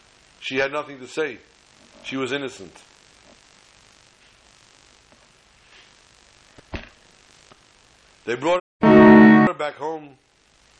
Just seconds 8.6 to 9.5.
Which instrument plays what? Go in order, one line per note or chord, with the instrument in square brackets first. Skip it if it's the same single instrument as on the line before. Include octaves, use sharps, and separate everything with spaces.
[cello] D3 F#4 [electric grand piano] A3 [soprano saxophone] D#4